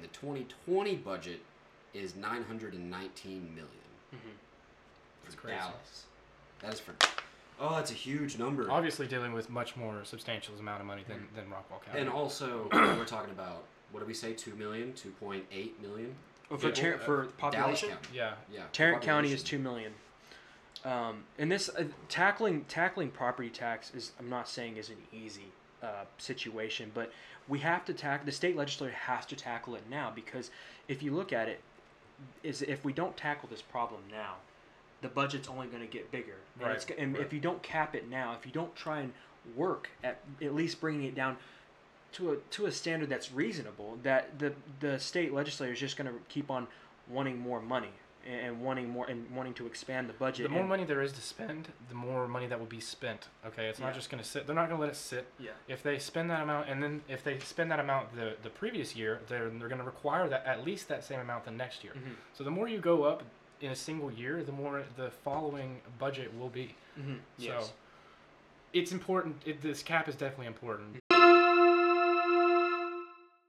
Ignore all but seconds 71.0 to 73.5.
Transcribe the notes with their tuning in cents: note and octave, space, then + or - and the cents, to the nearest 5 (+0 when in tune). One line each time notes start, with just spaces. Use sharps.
F4 +0 E6 +0